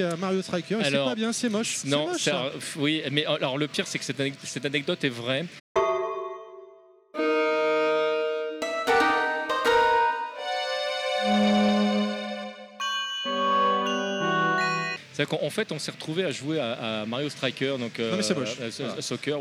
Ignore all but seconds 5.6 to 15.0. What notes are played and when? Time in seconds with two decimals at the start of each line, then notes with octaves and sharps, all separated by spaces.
5.76 F#4 G4 A4 E5 A5 C#6
7.16 D#4 A#4
8.62 E5
8.87 G4 A4 A#4 F#5
9.00 D#4
9.49 C5 D#5
9.65 D#4 A#4 B4 A#5
10.36 C5 D5 F#5
11.19 G#3
12.80 C#6 G6 F#7
13.25 G3 B3 C#5
13.86 F#6 F7
14.21 E3 F#4
14.58 A#6 B6 D#7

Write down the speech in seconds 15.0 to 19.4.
C'est qu'en en fait on s'est retrouvé à jouer à, à Mario Striker, donc euh, Non, mais c'est moche. à- à- Voilà. à soccer.